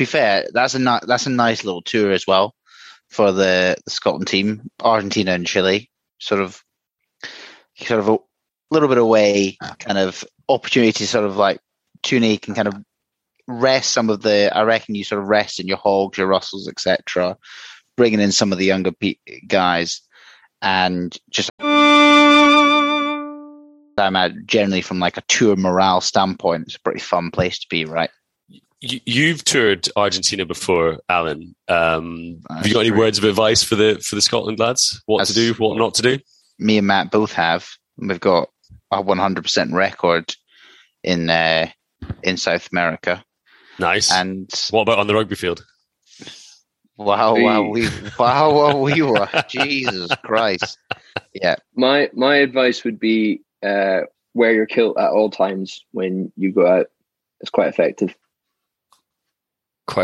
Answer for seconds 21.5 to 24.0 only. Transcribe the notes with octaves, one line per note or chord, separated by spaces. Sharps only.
D4 D6